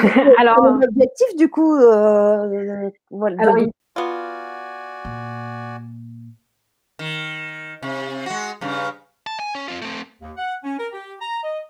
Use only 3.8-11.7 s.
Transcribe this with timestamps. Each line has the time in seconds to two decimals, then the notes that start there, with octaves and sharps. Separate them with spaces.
3.96 B3 F4 F#4 D5 G#5
5.05 A#2
6.99 D#3
7.82 C3
8.26 G#3 F#4
8.61 G2 C#3
9.27 A5
9.40 G#5
9.55 C#4
9.68 C4 F4
9.82 A3 C4
10.21 D#2
10.37 F#5
10.63 C#4
10.78 A#4
10.92 G4
11.20 A#5
11.43 D#5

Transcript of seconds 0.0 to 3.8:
Alors l'objectif du coup, voilà, Alors,